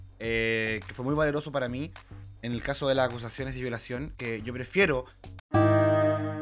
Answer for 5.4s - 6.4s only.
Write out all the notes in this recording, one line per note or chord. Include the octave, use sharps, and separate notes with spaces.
G#2 D#3 E4 G4 D#5